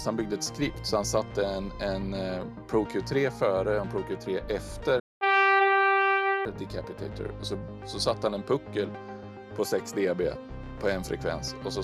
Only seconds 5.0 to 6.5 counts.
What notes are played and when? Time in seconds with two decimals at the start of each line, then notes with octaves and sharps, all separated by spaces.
5.22 G4
5.61 G4